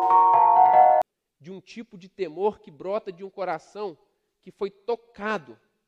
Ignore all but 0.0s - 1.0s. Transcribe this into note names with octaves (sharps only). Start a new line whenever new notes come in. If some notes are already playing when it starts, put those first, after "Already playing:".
Already playing: F4 A#4 C#5 F#5 A#5 C6
A#5 C#6
F5 A5
F#5
F5
D#5 F#5